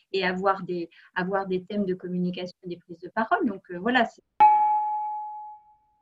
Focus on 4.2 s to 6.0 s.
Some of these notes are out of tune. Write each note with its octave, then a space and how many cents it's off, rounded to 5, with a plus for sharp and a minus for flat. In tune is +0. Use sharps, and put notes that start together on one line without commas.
G#5 +35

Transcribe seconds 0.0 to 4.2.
et, avoir, des, avoir des thèmes de communication, des prises de parole. Donc euh, voilà,